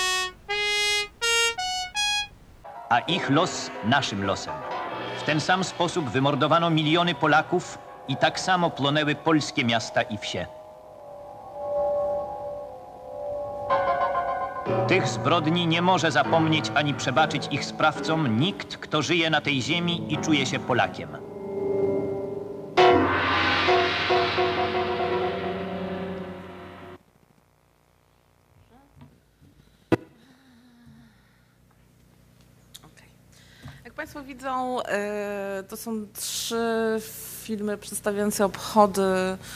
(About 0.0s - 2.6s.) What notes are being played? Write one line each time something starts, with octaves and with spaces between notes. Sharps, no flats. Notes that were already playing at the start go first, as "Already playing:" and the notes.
Already playing: F#4
G#4
A#4
F#5
G#5